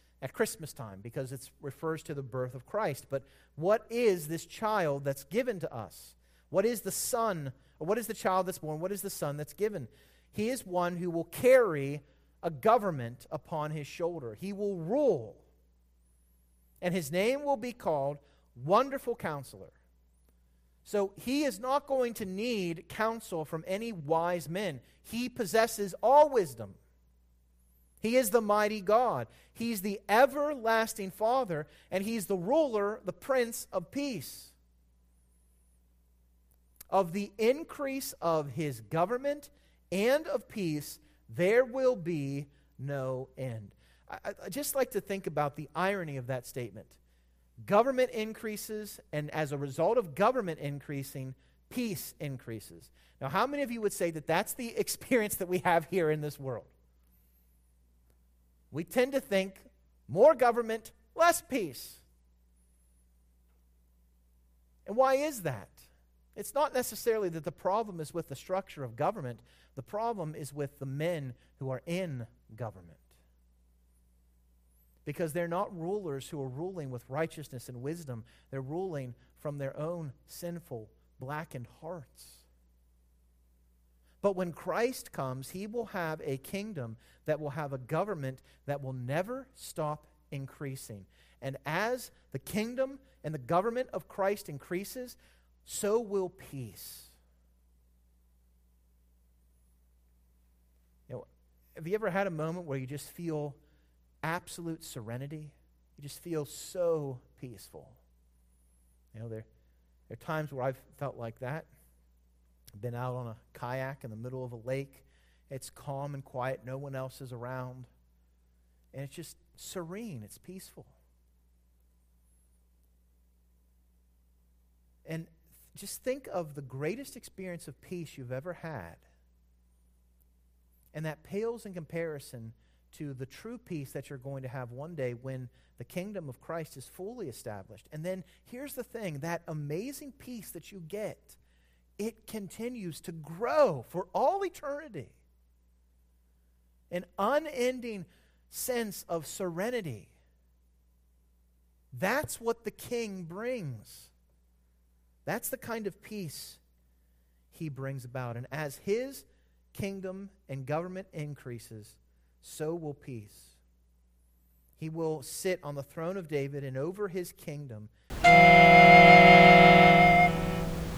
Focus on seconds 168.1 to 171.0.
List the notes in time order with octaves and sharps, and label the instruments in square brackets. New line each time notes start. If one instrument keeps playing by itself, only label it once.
[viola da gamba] E3 F#3 [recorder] F5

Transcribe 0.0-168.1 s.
at Christmas time because it refers to the birth of Christ. But what is this child that's given to us? What is the son, or what is the child that's born? What is the son that's given? He is one who will carry a government upon his shoulder. He will rule. And his name will be called Wonderful Counselor. So he is not going to need counsel from any wise men. He possesses all wisdom. He is the mighty God. He's the everlasting Father, and He's the ruler, the Prince of Peace. Of the increase of His government and of peace, there will be no end. I, I just like to think about the irony of that statement. Government increases, and as a result of government increasing, peace increases. Now, how many of you would say that that's the experience that we have here in this world? We tend to think more government, less peace. And why is that? It's not necessarily that the problem is with the structure of government, the problem is with the men who are in government because they're not rulers who are ruling with righteousness and wisdom. They're ruling from their own sinful, blackened hearts. But when Christ comes, he will have a kingdom that will have a government that will never stop increasing. And as the kingdom and the government of Christ increases, so will peace. You know, have you ever had a moment where you just feel absolute serenity. You just feel so peaceful. You know, there, there are times where I've felt like that. I've been out on a kayak in the middle of a lake. It's calm and quiet, no one else is around. And it's just serene, it's peaceful. And just think of the greatest experience of peace you've ever had. And that pales in comparison to the true peace that you're going to have one day when the kingdom of Christ is fully established. And then here's the thing that amazing peace that you get, it continues to grow for all eternity. An unending sense of serenity. That's what the king brings. That's the kind of peace he brings about. And as his kingdom and government increases, so will peace. He will sit on the throne of David, and over his kingdom,